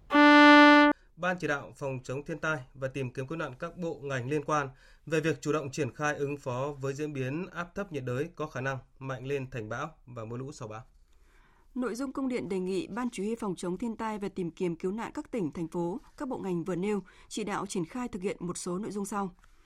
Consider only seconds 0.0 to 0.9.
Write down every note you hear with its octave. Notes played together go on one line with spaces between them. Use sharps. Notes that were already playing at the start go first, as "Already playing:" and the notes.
D4